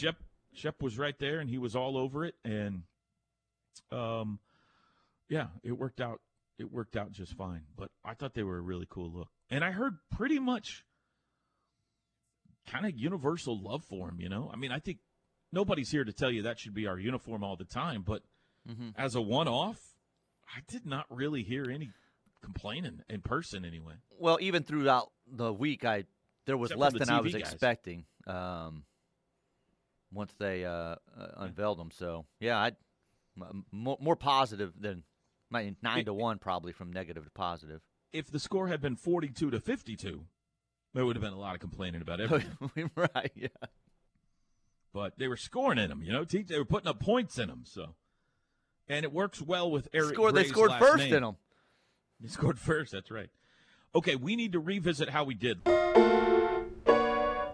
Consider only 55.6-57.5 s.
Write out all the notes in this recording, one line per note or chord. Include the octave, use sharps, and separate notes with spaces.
F4 D#5
A3 A#3 F4 F#4 A4
A#3 D4 B4 C#5 F#5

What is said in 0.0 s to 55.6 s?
Shep Shep was right there and he was all over it and um yeah, it worked out it worked out just fine. But I thought they were a really cool look. And I heard pretty much kind of universal love for him, you know? I mean, I think nobody's here to tell you that should be our uniform all the time, but Mm-hmm. as a one off, I did not really hear any complaining in person anyway. Well, even throughout the week, I there was Except less the than I was guys. expecting. Um, once they uh, uh, unveiled them, so yeah, I m- more, more positive than nine to one, probably from negative to positive. If the score had been 42 to 52, there would have been a lot of complaining about everything. right? Yeah. but they were scoring in them. You know, they were putting up points in them. So, and it works well with Eric. Score, they scored first name. in them. They scored first. That's right. Okay, we need to revisit how we did.